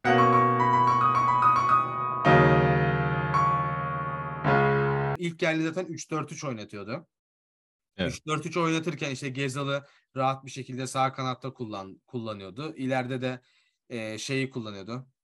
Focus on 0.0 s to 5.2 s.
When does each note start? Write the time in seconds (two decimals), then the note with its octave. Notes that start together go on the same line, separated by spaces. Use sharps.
0.04 B2 A#3 C#4 F#5
0.18 C#6
0.33 C#6
0.60 B5
0.73 B5
0.87 C#6
1.01 D#6
1.15 C#6
1.28 B5
1.42 D#6
1.56 C#6
1.69 D#6
2.25 D#2 C#3 F#3 A#3 D#4
3.34 C#6
4.44 C#2 C#3 G#3 C#4 F4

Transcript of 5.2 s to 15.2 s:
İlk geldi zaten 3-4-3 oynatıyordu. Evet. 3-4-3 oynatırken işte Gezal'ı rahat bir şekilde sağ kanatta kullan kullanıyordu. İleride de e, şeyi kullanıyordu.